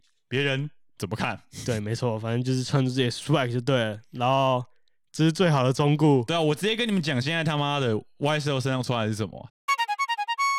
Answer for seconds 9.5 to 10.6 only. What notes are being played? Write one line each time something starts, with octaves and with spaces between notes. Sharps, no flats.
C#6
A#5
G#5
C#6
A#5
G#5
A#5
C#6